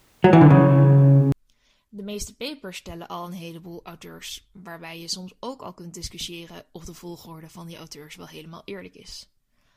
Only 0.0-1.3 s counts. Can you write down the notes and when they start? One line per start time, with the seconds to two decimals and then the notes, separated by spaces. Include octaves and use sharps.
0.24 F#3
0.33 E3
0.41 D3
0.50 C#3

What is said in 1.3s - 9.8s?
De meeste papers stellen al een heleboel auteurs, waarbij je soms ook al kunt discussiëren of de volgorde van die auteurs wel helemaal eerlijk is.